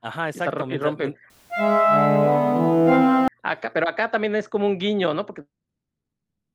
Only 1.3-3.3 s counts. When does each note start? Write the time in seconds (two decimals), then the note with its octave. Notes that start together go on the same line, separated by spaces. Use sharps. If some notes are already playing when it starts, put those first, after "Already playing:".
1.52 F5
1.58 G#3 E5
1.90 D3
2.22 B3
2.54 E3
2.86 C4 F5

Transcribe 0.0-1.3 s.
Ajá, exacto. Y rompen.